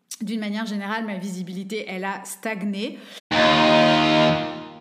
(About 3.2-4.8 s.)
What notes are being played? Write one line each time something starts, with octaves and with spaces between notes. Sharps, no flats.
D#2 D#4 F4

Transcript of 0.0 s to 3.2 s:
d'une manière générale, ma visibilité, elle a stagné.